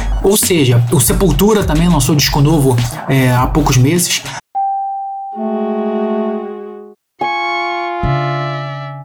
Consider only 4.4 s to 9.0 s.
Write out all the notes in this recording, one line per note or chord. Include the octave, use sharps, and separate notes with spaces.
G5
G#3 A3 F#4
F4 G#5 C#6
C#3 D4 D5 E5